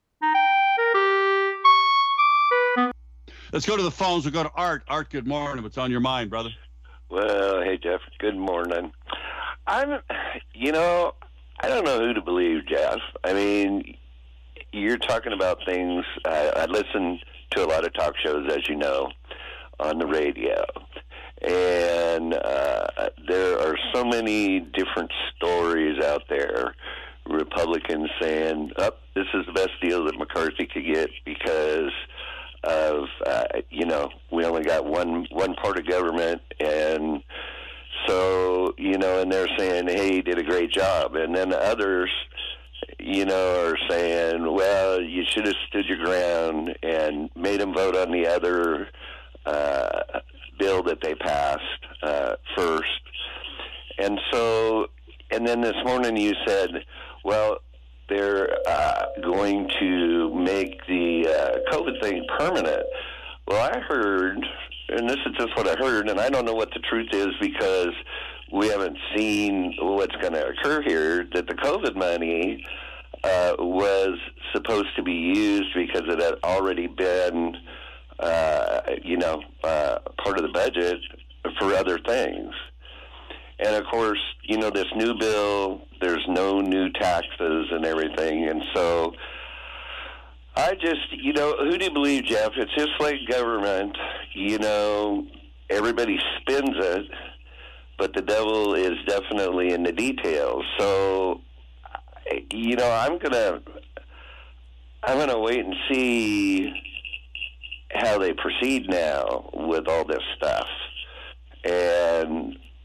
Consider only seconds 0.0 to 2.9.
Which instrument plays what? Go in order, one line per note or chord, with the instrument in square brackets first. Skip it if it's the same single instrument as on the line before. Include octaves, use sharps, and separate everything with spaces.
[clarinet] D#4
G5
A#4
G4
C#6
D6
B4
B3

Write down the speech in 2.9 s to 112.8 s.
let's go to the phones. We'll go to art. Art good morning. What's on your mind brother? Well hey jeff. Good morning. I'm you know i don't know who to believe jeff. I mean you're talking about things. I, I listen to a lot of talk shows as you know on the radio and uh, there are so many different stories out there. Republicans saying, "Up, oh, this is the best deal that McCarthy could get because of uh, you know we only got one one part of government and." So you know, and they're saying, "Hey, he did a great job," and then the others, you know, are saying, well, you should have stood your ground and made them vote on the other uh, bill that they passed uh, first. And so, and then this morning you said, well, they're uh, going to make the uh, COVID thing permanent. Well, I heard, and this is just what I heard, and I don't know what the truth is because we haven't seen what's going to occur here, that the COVID money uh, was supposed to be used because it had already been, uh, you know, uh, part of the budget for other things. And of course, you know, this new bill, there's no new taxes and everything. And so I just, you know, who do you believe, Jeff? It's just like government. You know, everybody spends it, but the devil is definitely in the details. So, you know, I'm going to. I'm going to wait and see how they proceed now with all this stuff. And